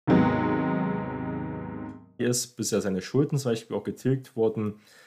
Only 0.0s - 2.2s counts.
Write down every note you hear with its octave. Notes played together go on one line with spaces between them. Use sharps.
D#2 G#2 C3 F#3 G#3 B3